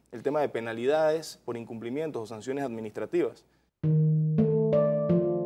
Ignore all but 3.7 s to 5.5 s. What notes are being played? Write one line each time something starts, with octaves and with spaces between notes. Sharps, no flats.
D#3
A3
D5
F3